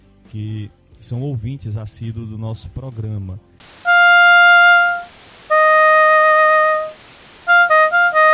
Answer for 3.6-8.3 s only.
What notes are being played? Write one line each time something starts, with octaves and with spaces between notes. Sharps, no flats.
F5
D#5
F5
D#5
F5
D#5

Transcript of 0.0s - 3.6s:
que são ouvintes assíduos do nosso programa.